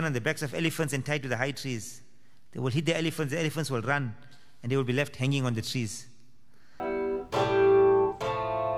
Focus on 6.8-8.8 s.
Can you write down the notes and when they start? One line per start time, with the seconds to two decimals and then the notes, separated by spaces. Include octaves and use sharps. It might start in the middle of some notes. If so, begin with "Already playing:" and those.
Already playing: G3 B3 E4
7.32 A2 G3 D4 G4
8.21 A2 F3 A3